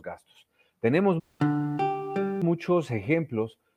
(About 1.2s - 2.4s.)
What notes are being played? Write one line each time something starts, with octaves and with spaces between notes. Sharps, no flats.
D3
G4
G3